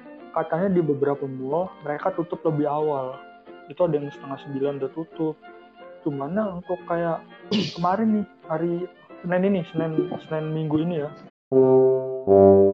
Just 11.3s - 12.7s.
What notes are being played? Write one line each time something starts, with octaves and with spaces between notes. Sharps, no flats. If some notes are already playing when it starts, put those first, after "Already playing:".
C3
G2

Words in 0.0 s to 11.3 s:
katanya di beberapa mall mereka tutup lebih awal itu ada yang setengah sembilan udah tutup cuman untuk kayak kemarin nih hari Senin ini Senin Senin minggu ini ya